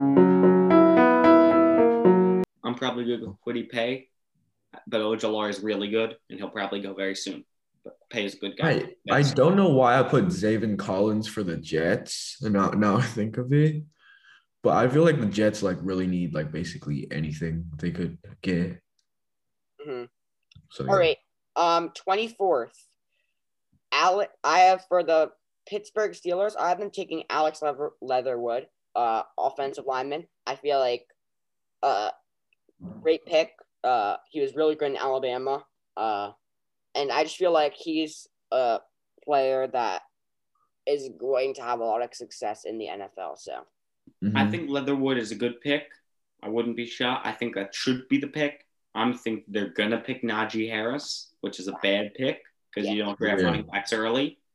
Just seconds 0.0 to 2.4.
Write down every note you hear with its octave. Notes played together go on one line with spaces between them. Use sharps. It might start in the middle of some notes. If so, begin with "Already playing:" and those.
Already playing: C#3
F#3
F#3
E4
B3
E4
E4
A#3
F#3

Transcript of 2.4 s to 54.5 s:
I'm probably good with Kwity Paye, but Ojulari is really good, and he'll probably go very soon. But Paye is a good guy. I, I don't know why I put Zaven Collins for the Jets. And now now I think of it. But I feel like the Jets like really need like basically anything they could get. Mhm. So All right, um, twenty fourth, Alec, I have for the Pittsburgh Steelers, I have them taking Alex Leather, Leatherwood, uh, offensive lineman. I feel like, uh, great pick. Uh, he was really good in Alabama. Uh, and I just feel like he's a player that is going to have a lot of success in the NFL. So Mhm. I think Leatherwood is a good pick. I wouldn't be shocked. I think that should be the pick. I'm think they're gonna pick Najee Harris, which is a bad pick because you don't draft Yeah. running backs early.